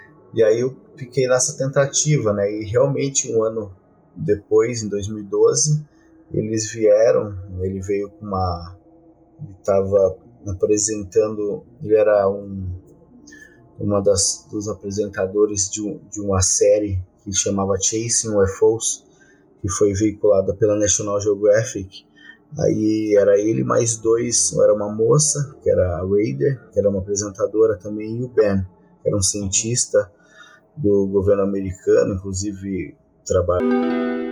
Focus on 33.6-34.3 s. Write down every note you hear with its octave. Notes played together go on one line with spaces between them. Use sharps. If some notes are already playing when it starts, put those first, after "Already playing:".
Already playing: B3 G4
G4
E4
F#4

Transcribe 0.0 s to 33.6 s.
E aí eu fiquei nessa tentativa, né? E realmente um ano depois, em 2012, eles vieram. Ele veio com uma ele estava apresentando, ele era um uma das dos apresentadores de, de uma série que chamava Chasing UFOs, que foi veiculada pela National Geographic. Aí era ele mais dois, era uma moça, que era a Raider, que era uma apresentadora também, e o Ben, que era um cientista do governo americano, inclusive